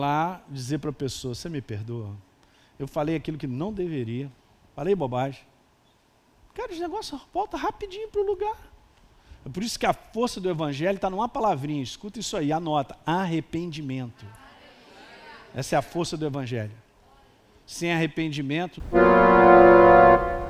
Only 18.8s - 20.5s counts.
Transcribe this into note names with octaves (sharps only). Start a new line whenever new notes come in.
A#2 F#3 B3 F4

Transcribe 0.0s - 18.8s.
lá dizer para a pessoa: Você me perdoa? Eu falei aquilo que não deveria, falei bobagem. Cara, esse negócio volta rapidinho para o lugar. É por isso que a força do Evangelho está numa palavrinha, escuta isso aí, anota: arrependimento. Essa é a força do Evangelho. Sem arrependimento